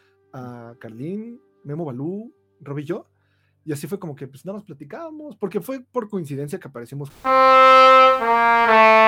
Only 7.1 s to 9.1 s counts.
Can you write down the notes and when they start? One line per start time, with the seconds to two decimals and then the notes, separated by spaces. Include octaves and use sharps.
7.26 C4
8.21 A#3
8.68 A3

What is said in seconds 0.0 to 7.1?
a Carlín, Memo Balú, Rob y yo, y así fue como que pues nada más platicábamos, porque fue por coincidencia que aparecimos